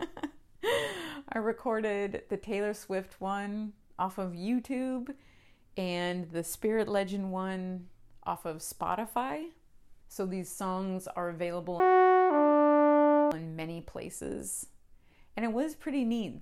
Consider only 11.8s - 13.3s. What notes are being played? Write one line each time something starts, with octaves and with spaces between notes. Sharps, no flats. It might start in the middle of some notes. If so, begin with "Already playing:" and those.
Already playing: F#4
D4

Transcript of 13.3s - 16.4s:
in many places. And it was pretty neat